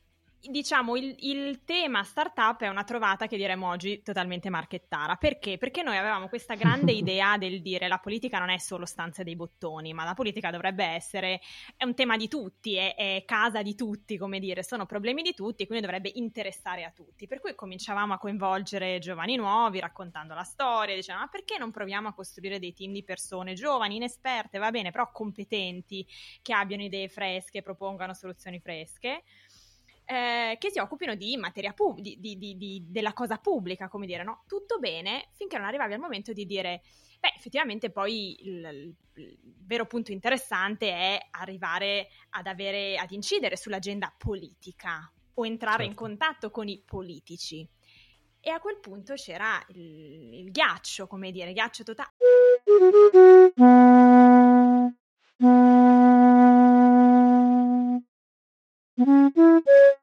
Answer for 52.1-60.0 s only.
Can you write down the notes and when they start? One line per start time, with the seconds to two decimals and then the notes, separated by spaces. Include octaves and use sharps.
52.22 B4
52.67 G#4
52.79 F#4
52.92 G#4
53.13 F#4
53.58 B3
55.41 B3
58.98 B3
59.06 C#4
59.36 E4
59.67 C#5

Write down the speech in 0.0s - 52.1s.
diciamo il, il, tema startup è una trovata che diremmo oggi totalmente marchettara. Perché? Perché noi avevamo questa grande idea del dire la politica non è solo stanza dei bottoni, ma la politica dovrebbe essere è un tema di tutti, è, è casa di tutti, come dire, sono problemi di tutti, quindi dovrebbe interessare a tutti. Per cui cominciavamo a coinvolgere giovani nuovi, raccontando la storia, dicevamo ma perché non proviamo a costruire dei team di persone giovani, inesperte, va bene, però competenti, che abbiano idee fresche, propongano soluzioni fresche eh, che si occupino di materia pub- di, di, di, della cosa pubblica, come dire, no? Tutto bene finché non arrivavi al momento di dire, beh, effettivamente poi il, il, vero punto interessante è arrivare ad avere, ad incidere sull'agenda politica o entrare certo. in contatto con i politici. E a quel punto c'era il, il ghiaccio, come dire, ghiaccio totale.